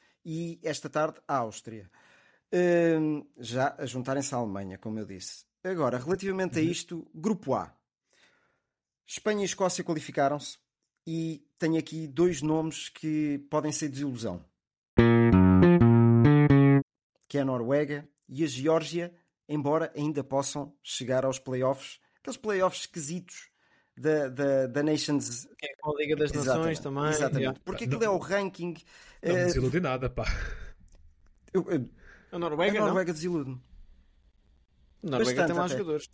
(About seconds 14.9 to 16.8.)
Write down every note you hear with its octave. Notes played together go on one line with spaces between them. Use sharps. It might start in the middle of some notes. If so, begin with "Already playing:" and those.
A#2
F#2
F3
A#2
D3
C#3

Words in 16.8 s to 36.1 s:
que é a Noruega e a Geórgia, embora ainda possam chegar aos playoffs, aqueles playoffs esquisitos da, da, da Nations. Que é com a Liga das Exatamente. Nações também. Exatamente. Yeah. Porque aquilo é o ranking. Não me eh, desilude nada, pá. Eu, eu, a Noruega, a Noruega desilude-me. Noruega tem mais jogadores.